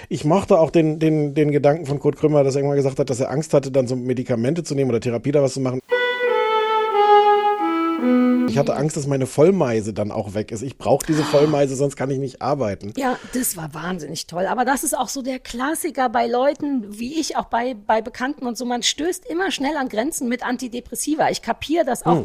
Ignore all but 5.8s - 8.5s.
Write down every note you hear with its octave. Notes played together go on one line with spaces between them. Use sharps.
B4
A4
G#4
E4
B3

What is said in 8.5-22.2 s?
Ich hatte Angst, dass meine Vollmeise dann auch weg ist. Ich brauche diese Vollmeise, sonst kann ich nicht arbeiten. Ja, das war wahnsinnig toll. Aber das ist auch so der Klassiker bei Leuten, wie ich, auch bei, bei Bekannten und so. Man stößt immer schnell an Grenzen mit Antidepressiva. Ich kapiere das auch Hm.